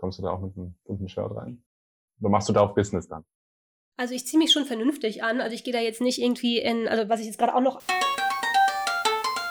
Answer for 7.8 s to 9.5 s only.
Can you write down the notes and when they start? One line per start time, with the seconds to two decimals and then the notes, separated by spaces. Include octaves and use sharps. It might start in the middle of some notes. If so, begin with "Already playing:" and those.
7.89 F#4
8.01 C#5
8.18 G5
8.30 C#6
8.43 A#5
8.54 G5
8.68 D5
8.87 F5
9.05 A4
9.24 C6
9.36 F5